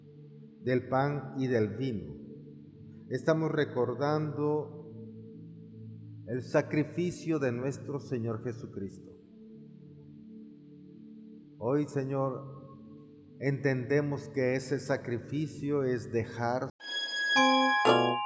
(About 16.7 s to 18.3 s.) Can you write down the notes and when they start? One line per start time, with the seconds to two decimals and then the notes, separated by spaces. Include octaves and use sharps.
16.86 G#6
17.36 C4 G#5 C6 D7
17.85 B2 A3 F4 D5 F7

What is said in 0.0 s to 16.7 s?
del pan y del vino, estamos recordando el sacrificio de nuestro Señor Jesucristo. Hoy, Señor, entendemos que ese sacrificio es dejar